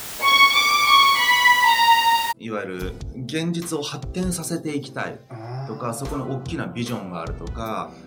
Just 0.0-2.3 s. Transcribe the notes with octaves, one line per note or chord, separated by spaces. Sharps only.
C#6
D6
C#6
B5
A#5